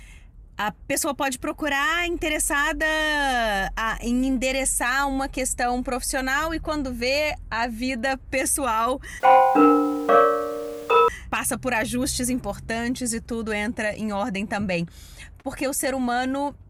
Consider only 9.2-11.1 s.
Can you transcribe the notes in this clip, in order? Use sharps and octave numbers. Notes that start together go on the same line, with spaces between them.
C5 F#5 G5 A5 B5 C6
D4 A#4 B4
A#4 C#5 D5 F5 C#6 D6
A#4 B4 A#5 B5 D#6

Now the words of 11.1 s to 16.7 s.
passa por ajustes importantes e tudo entra em ordem também. Porque o ser humano